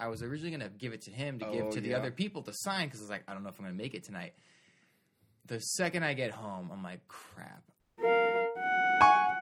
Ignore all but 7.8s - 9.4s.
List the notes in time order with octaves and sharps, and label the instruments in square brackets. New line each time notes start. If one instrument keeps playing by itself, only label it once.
[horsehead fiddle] A#4 F5
F#5
[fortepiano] G#5 C#6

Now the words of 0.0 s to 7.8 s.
I was originally going to give it to him to give Oh, to the yeah. other people to sign because I was like, I don't know if I'm going to make it tonight the second I get home, I'm like, crap.